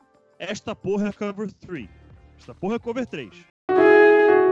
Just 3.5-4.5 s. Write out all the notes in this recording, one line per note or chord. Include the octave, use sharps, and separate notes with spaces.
F#4
E4 G#4
F#4